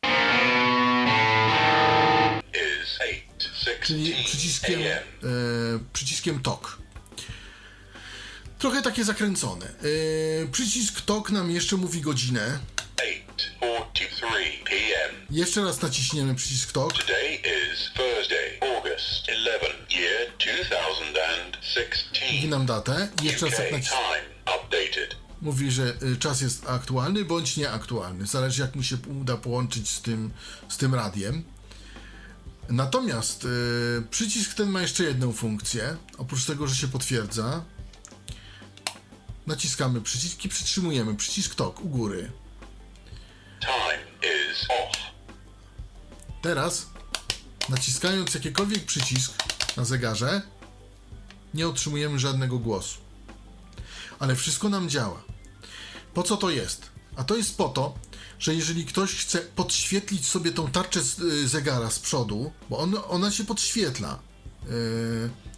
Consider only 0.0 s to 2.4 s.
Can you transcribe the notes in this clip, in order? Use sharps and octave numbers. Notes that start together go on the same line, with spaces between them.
A#2 F3
B2
A2
A2 D#3